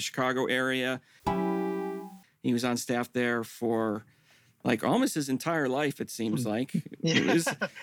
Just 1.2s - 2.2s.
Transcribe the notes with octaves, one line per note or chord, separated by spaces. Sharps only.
F#3 G3 C#4 E4 G4 G5 G#5 B5